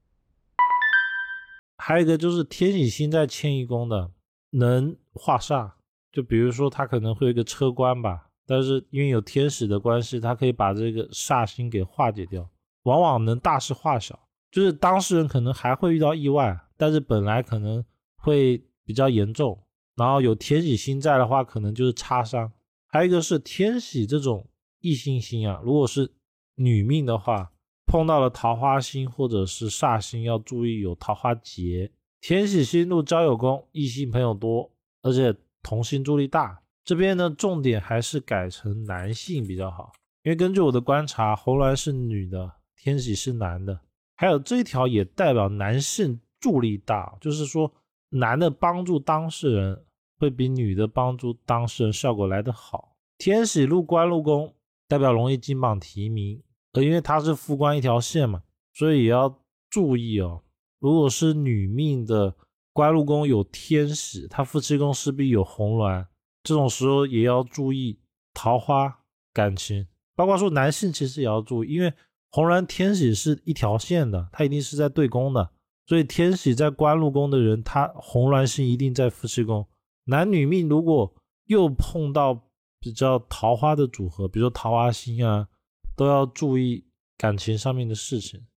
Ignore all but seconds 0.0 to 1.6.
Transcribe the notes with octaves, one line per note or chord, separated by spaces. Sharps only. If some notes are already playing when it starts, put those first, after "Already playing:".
B5
B5
A6
G6